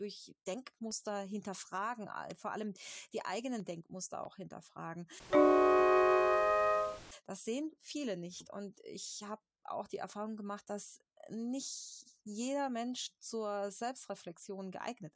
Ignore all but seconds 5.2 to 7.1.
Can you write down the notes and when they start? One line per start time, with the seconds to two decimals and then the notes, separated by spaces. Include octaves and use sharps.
5.33 D4 F#4 G#4 C5 D5 D#5